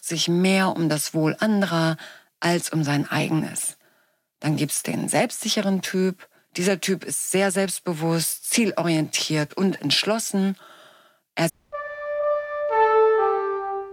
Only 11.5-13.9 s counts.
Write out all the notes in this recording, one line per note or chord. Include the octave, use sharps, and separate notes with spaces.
D5
D5
A4
G4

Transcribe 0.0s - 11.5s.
sich mehr um das Wohl anderer als um sein eigenes. Dann gibt es den selbstsicheren Typ. Dieser Typ ist sehr selbstbewusst, zielorientiert und entschlossen er